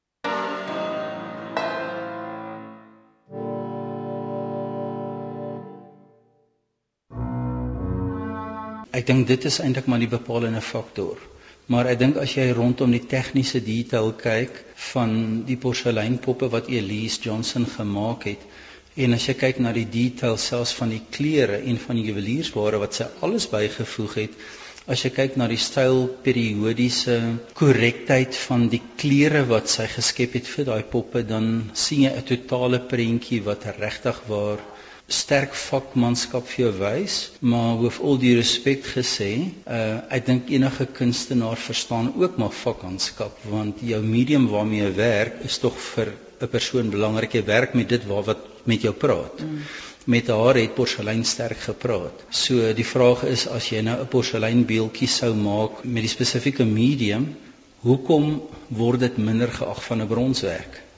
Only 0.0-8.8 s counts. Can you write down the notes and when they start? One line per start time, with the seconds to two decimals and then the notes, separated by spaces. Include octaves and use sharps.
0.24 F#2 C3 A#3 D4 A#4
0.68 A2 E3 D#4
1.57 F4 C5 E5
3.28 A#2 D3 G3
7.12 B1
7.77 F#2 A#2
8.08 A3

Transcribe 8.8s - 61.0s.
Ek dink dit is eintlik maar die bepalende faktor. Maar ek dink as jy rondom die tegniese detail kyk van die porseleinpoppe wat Elise Johnson gemaak het, En as jy kyk na die detail selfs van die klere en van die juweliersware wat sy alles bygevoeg het, as jy kyk na die styl periodiese korrektheid van die klere wat sy geskep het vir daai poppe, dan sien jy 'n totale prentjie wat regtig waar sterk vakmanskap vir jou wys, maar hoof al die respek gesê, uh ek dink enige kunstenaar verstaan ook maar vakmanskap want jou medium waarmee jy werk is tog vir 'n persoon belangrik. Jy werk met dit waar wat met jou praat. Mm. Met haar het porselein sterk gepraat. So die vraag is as jy nou 'n porseleinbeeldjie sou maak met die spesifieke medium, hoekom word dit minder geag van 'n bronswerk?